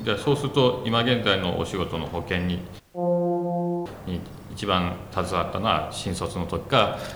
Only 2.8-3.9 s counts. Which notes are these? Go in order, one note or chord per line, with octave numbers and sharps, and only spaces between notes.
F3
F3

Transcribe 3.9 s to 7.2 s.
に一番携わったのは新卒の時か